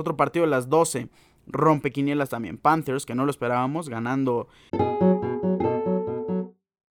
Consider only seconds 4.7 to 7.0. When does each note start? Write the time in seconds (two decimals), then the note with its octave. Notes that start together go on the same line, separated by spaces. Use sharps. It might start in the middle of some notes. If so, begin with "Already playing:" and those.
4.73 A4
4.79 B2 G#4
5.01 F#3
5.22 B2
5.43 F#3
5.60 G#4
5.64 B2 A4
5.86 F#3
6.07 B2
6.28 F#3